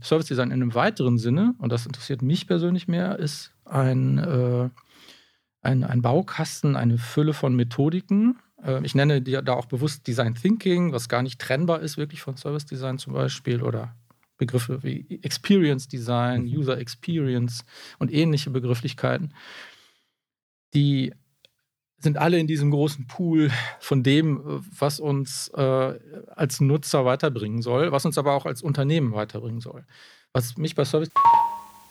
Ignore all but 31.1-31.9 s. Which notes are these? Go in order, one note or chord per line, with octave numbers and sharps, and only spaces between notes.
C#6
A#5
A5